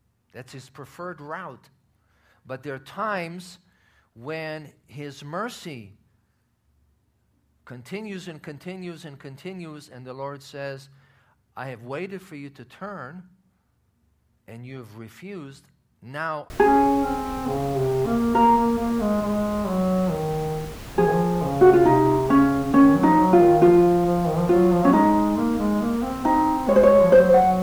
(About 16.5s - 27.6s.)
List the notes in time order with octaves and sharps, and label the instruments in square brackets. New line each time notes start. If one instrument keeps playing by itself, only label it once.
[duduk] C#4 [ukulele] G#4
[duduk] C4
C#3
C3
A#3
[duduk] A#3 [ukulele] A#4
[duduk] A#3
A#3
G#3
G#3
F#3
D#3
[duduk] F3 [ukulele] G#4
[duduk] D#3
F3
C#3
[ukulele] F#4
F4
[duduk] C3 [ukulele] D#4
[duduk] C#3 [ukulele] C#4
[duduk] D#3 [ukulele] C#4
[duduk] F#3
[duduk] F3 [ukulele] D#4
[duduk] F#3
[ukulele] F4
[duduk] D#3
[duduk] F3 [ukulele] F4
[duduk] F3
D#3
F3
[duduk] F#3 [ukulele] F4
[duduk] F3
[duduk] F#3 [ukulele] C#4
[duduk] G#3 [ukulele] D#4
[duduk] A#3
G#3
A#3
C4
[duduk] C4 [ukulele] D#4
[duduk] G#3 [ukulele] C#5
[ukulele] C5
C#5
[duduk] F3
[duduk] F#3 [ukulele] C5
[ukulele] F#5
[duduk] F#3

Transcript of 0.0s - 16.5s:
That's his preferred route. But there are times when his mercy continues and continues and continues, and the Lord says, I have waited for you to turn, and you have refused. Now